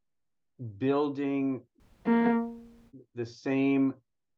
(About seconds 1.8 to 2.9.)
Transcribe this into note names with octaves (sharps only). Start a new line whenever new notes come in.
A#3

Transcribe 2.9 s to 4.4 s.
the same